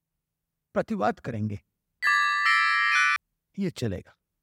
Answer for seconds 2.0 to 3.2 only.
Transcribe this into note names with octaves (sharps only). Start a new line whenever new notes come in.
D6 G#6 A6 B6
D6 E6 A#6 C7 D7 G7
E6 F#6 A#6 D7 D#7